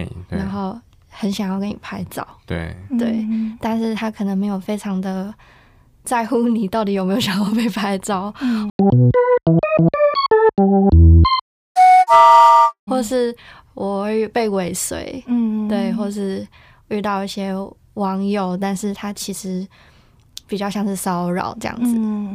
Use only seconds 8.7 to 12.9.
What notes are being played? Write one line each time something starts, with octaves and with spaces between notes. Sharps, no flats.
G3
B2
B4
E3
D#5
E3
D5
C#6
A4
G3
E2
C6
F#5
E5 A#5 D6